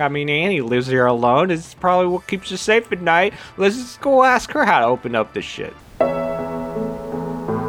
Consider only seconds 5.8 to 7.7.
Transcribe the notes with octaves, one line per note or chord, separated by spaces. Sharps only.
E2 C#5 E5
E2
A3
E2
A2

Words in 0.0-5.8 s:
I mean, Annie lives here alone. It's probably what keeps her safe at night. Let's just go ask her how to open up this shit.